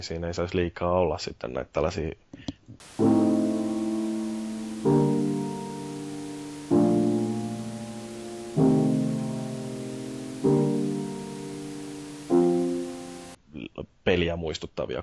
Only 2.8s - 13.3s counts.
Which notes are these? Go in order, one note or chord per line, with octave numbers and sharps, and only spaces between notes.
A2 A3 C4 D#4
D3 G3 A#3
A#2 F3 A3 D4 F4
C3 D#3 A3 C4
D3 G3 A#3
F3 C4 F4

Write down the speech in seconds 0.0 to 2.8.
siinä ei saisi liikaa olla sitten näitä tällaisia